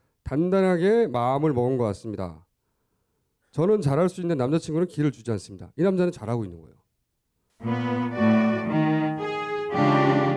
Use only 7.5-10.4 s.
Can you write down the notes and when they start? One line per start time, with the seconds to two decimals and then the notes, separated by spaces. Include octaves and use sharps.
7.63 A#2 B3
8.13 A2 A3 F#4 D5
8.67 D#3
9.19 G#4
9.72 C#3 E3 G#3 D4 F4 G4